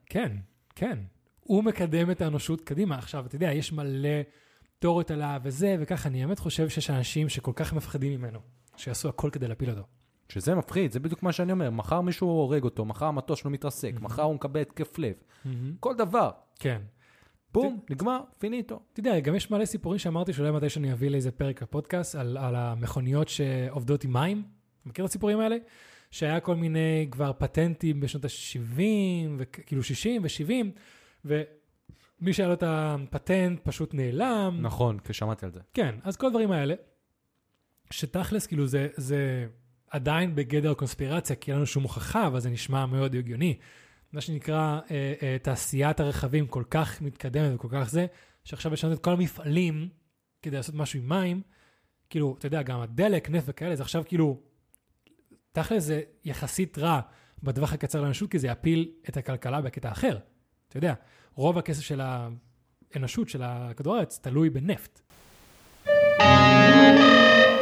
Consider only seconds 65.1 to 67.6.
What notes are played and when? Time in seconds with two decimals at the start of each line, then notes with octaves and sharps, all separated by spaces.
65.85 D5
66.20 F#2 C3 G#4 D#5
66.63 A#3 C#4 A4
66.97 A#3 C5 D5 D#5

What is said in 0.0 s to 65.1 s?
כן, כן. הוא מקדם את האנושות קדימה. עכשיו, אתה יודע, יש מלא תיאוריות עליו וזה, וככה, אני באמת חושב שיש אנשים שכל כך מפחדים ממנו, שיעשו הכל כדי להפיל אותו. שזה מפחיד, זה בדיוק מה שאני אומר, מחר מישהו הורג אותו, מחר המטוס שלו מתרסק, מחר הוא מקבל התקף לב, כל דבר, כן. בום, נגמר, פיניטו. אתה יודע, גם יש מלא סיפורים שאמרתי שאולי מתי שאני אביא לאיזה פרק לפודקאסט, על, על המכוניות שעובדות עם מים. מכיר את הסיפורים האלה? שהיה כל מיני כבר פטנטים בשנות ה-70, וכאילו 60 ו-70, ומי שהיה לו את הפטנט פשוט נעלם. נכון, כי שמעתי על זה. כן, אז כל הדברים האלה, שתכלס, כאילו זה, זה עדיין בגדר קונספירציה, כי אין לנו שום הוכחה, אבל זה נשמע מאוד הגיוני. מה שנקרא, אה, אה, תעשיית הרכבים כל כך מתקדמת וכל כך זה, שעכשיו לשנות את כל המפעלים כדי לעשות משהו עם מים, כאילו, אתה יודע, גם הדלק, נפט וכאלה, זה עכשיו כאילו, תכלס זה יחסית רע בטווח הקצר לאנושות, כי זה יפיל את הכלכלה בקטע אחר. אתה יודע, רוב הכסף של האנושות, של הכדור הארץ, תלוי בנפט.